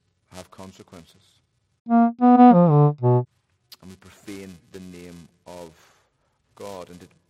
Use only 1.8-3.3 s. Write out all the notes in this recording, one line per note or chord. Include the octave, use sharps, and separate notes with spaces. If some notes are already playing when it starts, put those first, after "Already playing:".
A#3
B3
B3
F3
D3
B2